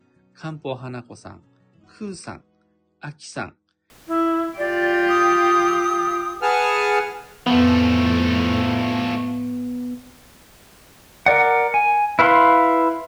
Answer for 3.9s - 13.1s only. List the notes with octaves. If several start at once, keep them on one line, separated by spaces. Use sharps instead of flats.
E4
F4 G4 D5
D#6
G#4 B4 F#5 G#5 A5 F6
F2 A2 F3 A3 B3
A#4 D5 F#5
G#5
E4 B4 F5 B5 C6